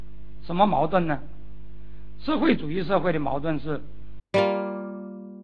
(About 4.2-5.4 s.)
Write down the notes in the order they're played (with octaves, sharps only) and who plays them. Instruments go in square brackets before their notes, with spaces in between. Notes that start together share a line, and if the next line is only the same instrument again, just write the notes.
[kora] G3 A#3 F4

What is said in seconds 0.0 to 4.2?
什么矛盾呢？社会主义社会的矛盾是